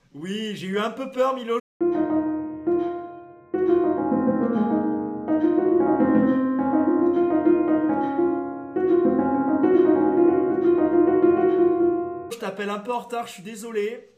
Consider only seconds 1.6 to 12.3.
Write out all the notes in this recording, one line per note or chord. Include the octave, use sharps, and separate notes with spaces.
F4
D#4
D#4
F4
F#4
F4
D#4
C#4
C4
C4
A#3
G#3
D#4
D#4
F4
F#4
F4
C#4
D#4
C4
C4
C#4
D#4
F4
F4
F4
D#4
F4
D#4
C#4
F4
F#4
F4
C4
C#4
C#4
D#4
F#4
F4
D#4
C#4
F#4
F4
F#4
F#4
F4
D#4
F4
F#4
F4
F#4
F4
F4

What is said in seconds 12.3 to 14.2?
Je t'appelle un peu en retard, je suis désolé.